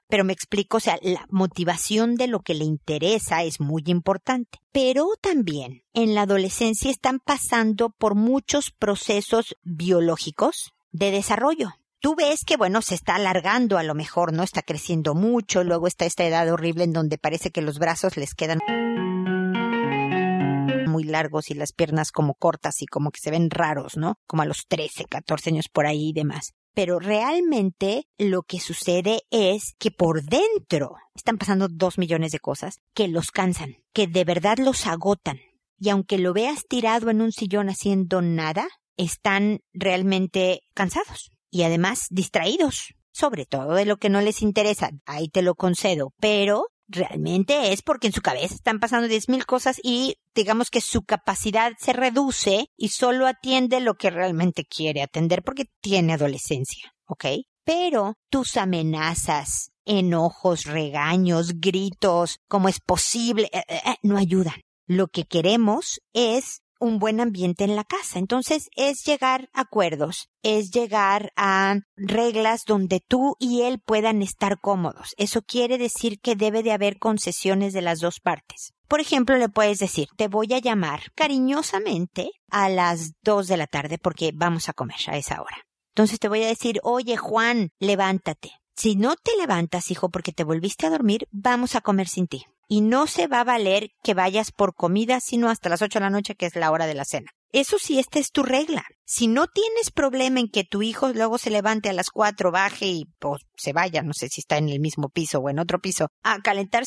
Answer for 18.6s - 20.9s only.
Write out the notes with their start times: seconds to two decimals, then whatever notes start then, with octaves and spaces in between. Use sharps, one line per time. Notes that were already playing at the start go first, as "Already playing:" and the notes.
Already playing: G#4
18.68 A#3
18.97 F#3
19.26 F#3
19.55 A#3 A#4
19.73 A#4
19.83 C#3
19.92 G#4
20.11 F#3 F#4
20.40 C#3
20.68 C4